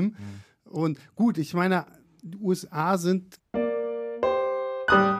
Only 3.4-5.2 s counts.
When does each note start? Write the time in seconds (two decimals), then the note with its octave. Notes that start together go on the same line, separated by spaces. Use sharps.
3.54 A#3 D5
4.23 G4 C5
4.88 G3 D#6 F#6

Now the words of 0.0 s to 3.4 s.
Mhm. Und gut, ich meine, die USA sind